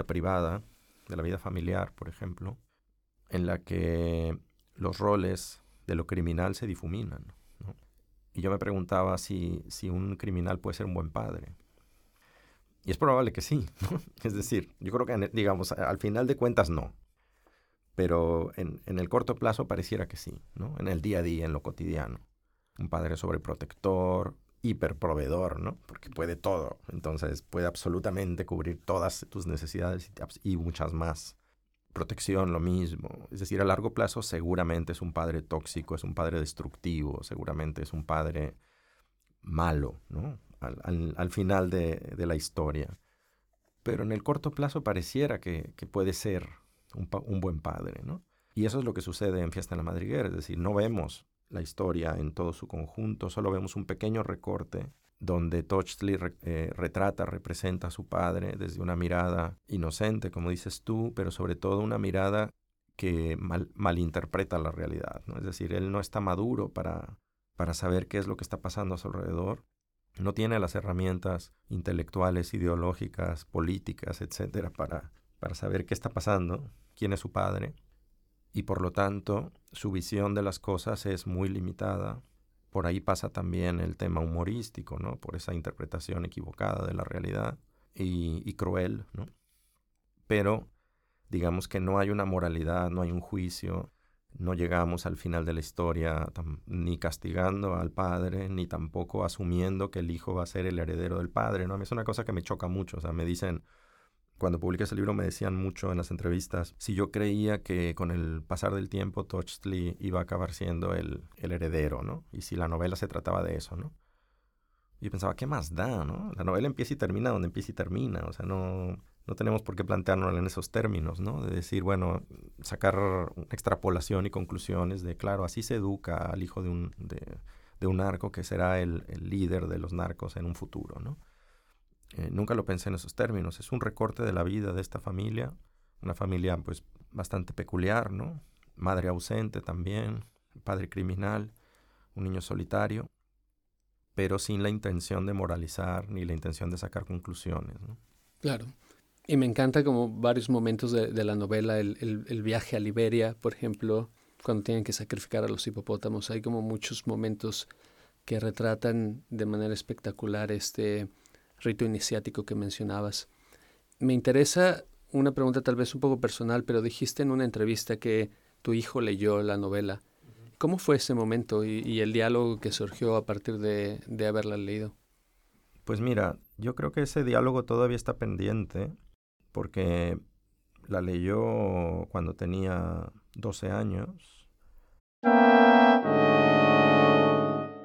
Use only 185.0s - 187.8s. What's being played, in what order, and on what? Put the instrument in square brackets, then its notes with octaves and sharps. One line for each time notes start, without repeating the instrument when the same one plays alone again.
[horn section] A#3 B3 C#4 A#4 E5 G5
G#2 D3 A3 C#4 F#4 D#5